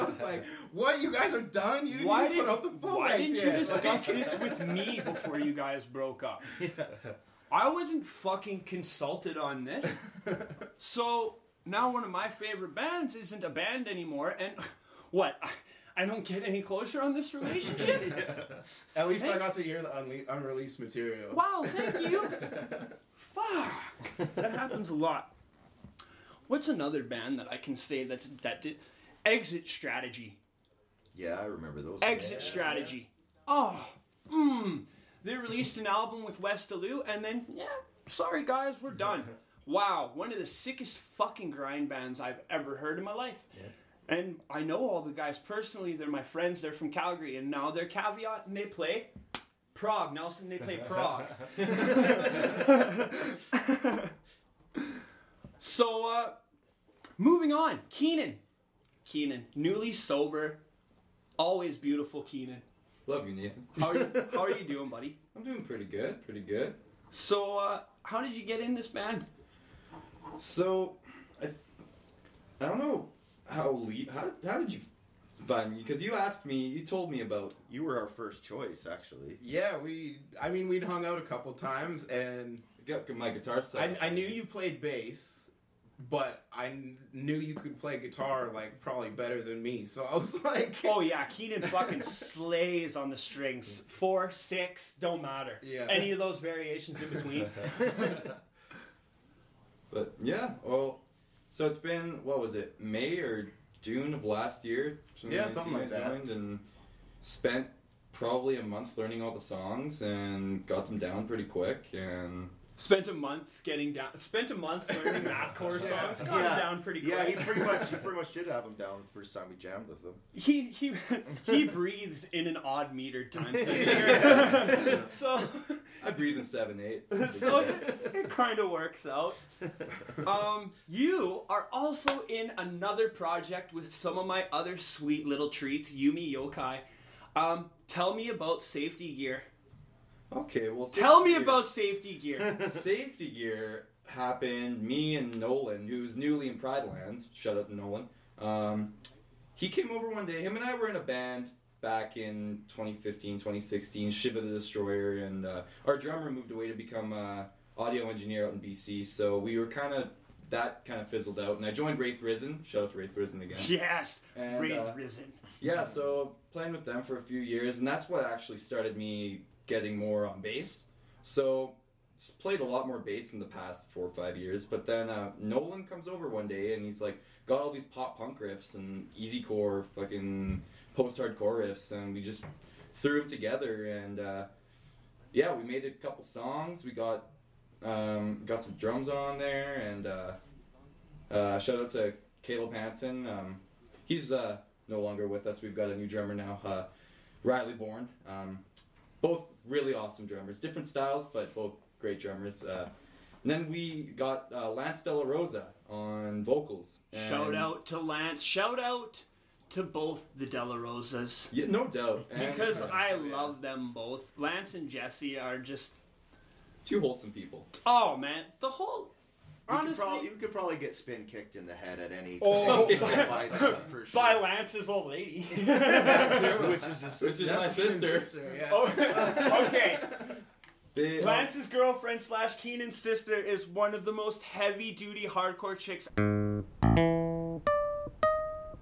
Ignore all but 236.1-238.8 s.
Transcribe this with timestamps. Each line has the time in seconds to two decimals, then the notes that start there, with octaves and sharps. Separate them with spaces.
236.18 G#2
236.83 A1
236.97 E3
237.67 D5
238.23 D#5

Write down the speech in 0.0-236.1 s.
I was like, "What? You guys are done? You didn't why even did put out the full why didn't you discuss this with me before you guys broke up? I wasn't fucking consulted on this. So now one of my favorite bands isn't a band anymore, and what? I- don't get any closer on this relationship. At least I got to hear the unle- unreleased material. Wow, thank you. Fuck, that happens a lot. What's another band that I can say that's that did? Exit Strategy. Yeah, I remember those. Exit Strategy. Oh, mmm. They released an album with West Alou, and then yeah, sorry guys, we're done. Wow, one of the sickest fucking grind bands I've ever heard in my life. Yeah. And I know all the guys personally. They're my friends. They're from Calgary, and now they're caveat, and they play prog. Nelson, they play prog. so, uh, moving on. Keenan. Keenan, newly sober, always beautiful. Keenan, Love you, Nathan. how are you, how are you doing, buddy? I'm doing pretty good, pretty good. So, uh, how did you get in this band? So, I, I don't know how le- how how did you find me? Because you asked me, you told me about. You were our first choice, actually. Yeah, we. I mean, we'd hung out a couple times, and Got my guitar set. I, I knew you played bass, but I knew you could play guitar like probably better than me. So I was like, Oh yeah, Keenan fucking slays on the strings. Four, six, don't matter. Yeah. Any of those variations in between. But yeah, well, so it's been what was it, May or June of last year? Yeah, something like I that. joined And spent probably a month learning all the songs and got them down pretty quick. And Spent a month getting down. Spent a month learning mathcore songs. Got him down pretty quick. Yeah, he pretty much he pretty much did have him down the first time we jammed with him. he he he breathes in an odd metered time signature. so I breathe in seven eight. so it kind of works out. Um, you are also in another project with some of my other sweet little treats, Yumi Yokai. Um, tell me about safety gear. Okay, well, Tell me gear- about safety gear. safety gear happened. Me and Nolan, who's newly in Pride Lands, shout out to Nolan. Um, he came over one day. Him and I were in a band back in 2015, 2016, Shiva the Destroyer, and uh, our drummer moved away to become uh, audio engineer out in BC. So we were kind of that kind of fizzled out, and I joined Wraith Risen. Shout out to Wraith Risen again. Yes, And, Wraith uh, Risen. Yeah, so playing with them for a few years, and that's what actually started me getting more on bass. So played a lot more bass in the past four or five years, but then uh, Nolan comes over one day and he's like got all these pop punk riffs and easy core fucking post hardcore riffs, and we just threw them together and uh, yeah, we made a couple songs. We got um, got some drums on there, and uh, uh, shout out to Caleb Hanson. Um, he's uh, no longer with us. We've got a new drummer now, uh, Riley Bourne. Um, both really awesome drummers, different styles, but both great drummers. Uh, and then we got uh, Lance Della Rosa on vocals. Shout out to Lance. Shout out to both the Della Rosas. Yeah, no doubt. And- Because I yeah. love them both. Lance and Jesse are just two wholesome people. oh man, the whole You could, honestly probably, you could probably get spin kicked in the head at any Oh. by for sure. by Lance's old lady. which is his Which is my That's his sister. yeah. Oh, okay. They- Lance's girlfriend slash Keenan's sister is one of the most heavy duty hardcore chicks